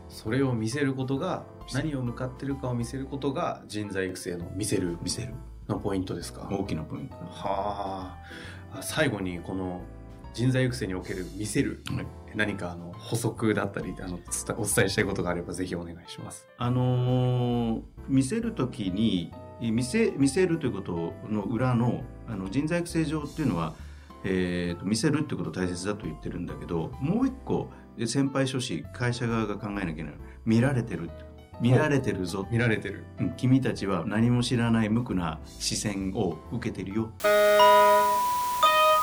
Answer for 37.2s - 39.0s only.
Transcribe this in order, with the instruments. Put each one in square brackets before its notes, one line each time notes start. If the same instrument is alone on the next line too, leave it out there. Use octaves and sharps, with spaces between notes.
[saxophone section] G#3 D#5
[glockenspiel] B5
[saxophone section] D#5 [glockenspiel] D#6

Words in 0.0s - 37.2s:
それを見せることが何を向かってるかを見せることが人材育成の見せる見せるのポイントですか？大きなポイント。はあ。最後にこの人材育成における見せる、はい、何かあの補足だったりあのお伝えしたいことがあればぜひお願いします。あのー、見せる時に見せ見せるということの裏のあの人材育成上っていうのは、えーと、見せるってこと大切だと言ってるんだけどもう一個先輩書士会社側が考えなきゃいけない見られてる見られてるぞ。見られてる、うん、君たちは何も知らない無垢な視線を受けてるよ。